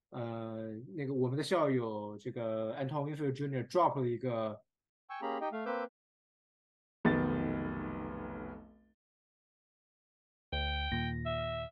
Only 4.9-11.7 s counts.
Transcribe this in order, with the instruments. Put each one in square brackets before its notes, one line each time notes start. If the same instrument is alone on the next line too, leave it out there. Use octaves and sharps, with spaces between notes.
[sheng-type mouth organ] G5 G#5 C#6 E6
A#3 C#4 G4 G#4 A#5 B5
D#4 G4 D#5 G5
A3 F5
A#3 C4 B4 D6 E6 G6
[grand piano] F1 B1 D#3 B3 A6
[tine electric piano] D2 [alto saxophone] G5
[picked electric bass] D#2 A#2 [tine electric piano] A#6
[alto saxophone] E5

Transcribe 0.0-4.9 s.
呃，那个我们的校友这个 Anton Winfield Jr. drop 了一个